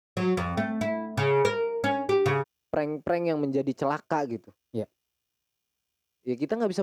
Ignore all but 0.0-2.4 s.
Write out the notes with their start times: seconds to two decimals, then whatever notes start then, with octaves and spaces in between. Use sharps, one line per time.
0.17 F#3
0.37 F2
0.57 A3
0.81 E4
1.17 C#3
1.45 A#4
1.84 C#4
2.09 G4
2.26 C#3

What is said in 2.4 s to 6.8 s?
prank-prank yang menjadi celaka gitu Iya. ya kita nggak bisa